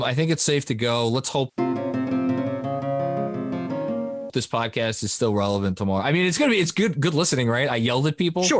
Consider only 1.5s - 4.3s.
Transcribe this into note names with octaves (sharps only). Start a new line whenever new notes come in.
C3 F4
C3 C#4
C3 C4
C#4
F3 C4
C3
C#4
C3
C#3
C#3
F3
G#3
C3
F3
D#3 C#4
A#3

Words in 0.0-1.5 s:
I think it's safe to go. Let's hope